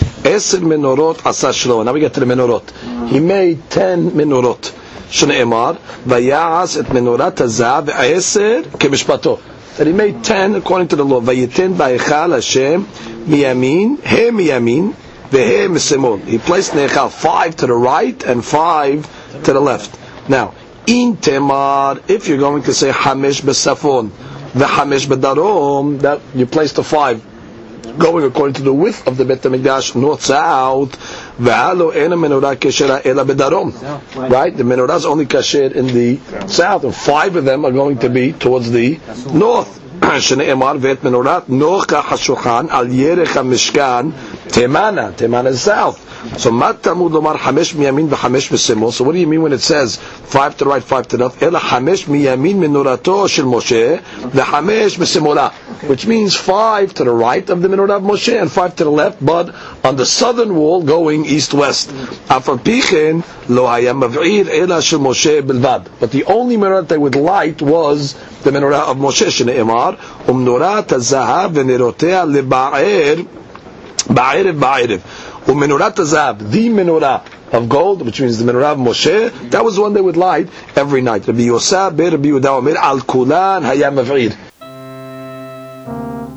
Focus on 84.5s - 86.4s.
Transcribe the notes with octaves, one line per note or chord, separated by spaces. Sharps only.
C3 C4 E5
D2 C3 A#3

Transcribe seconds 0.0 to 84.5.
Eser menorot asa Shlomo. Now we get to the menorot. He made ten menorot. שנאמר, ויעש את מנורת הזהב עשר כמשפטו. That he made ten according to the law. ויתן בהיכל השם מימין, הם מימין, והם משמאל. He placed in the היכל five to the right and five to the left. Now, in temar, if you're going to say חמש בצפון וחמש בדרום, that you place the five going according to the width of the Bet HaMikdash, north south, והלו אין המנורה כשרה אלא בדרום. Right? The menorah is only kasher in the south, and five of them are going to be towards the north. שנאמר ואת מנורת נוכח השולחן על ירך המשכן Temana, Temana is south. So matamud lomar hamesh miyamin v'hamesh v'simol. So what do you mean when it says five to the right, five to the left? Ela hamesh miyamin minorato shel Moshe the v'hamesh v'simola, which means five to the right of the menorah of Moshe and five to the left, but on the southern wall going east-west. Afar pichen lo hayam mavir ela shel Moshe bilvad. But the only menorah they would light was the menorah of Moshe shneimar umnorat hazahav veNerotea leba'er Ba'iriv Ba'iriv. Umenorat Azav, the menorah of gold, which means the menorah of Moshe, that was the one they would light every night. Rabbi Yosab, Rabbi Yehuda Al Kulan, Hayam Avir.